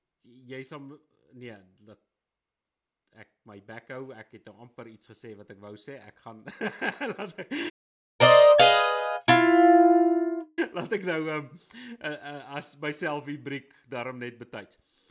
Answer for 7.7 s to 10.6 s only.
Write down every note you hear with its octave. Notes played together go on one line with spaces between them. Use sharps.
A#4 C5 D5 D#5
G#4 B4 D#5 F5
E4 F4